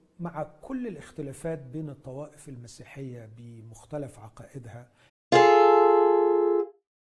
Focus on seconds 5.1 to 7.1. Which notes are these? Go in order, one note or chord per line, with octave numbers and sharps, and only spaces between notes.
F4 G#4 A4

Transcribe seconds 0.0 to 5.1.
مع كل الاختلافات بين الطوائف المسيحية بمختلف عقائدها